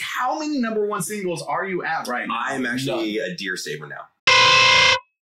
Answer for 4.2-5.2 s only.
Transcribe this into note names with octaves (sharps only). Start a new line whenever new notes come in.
B4 C5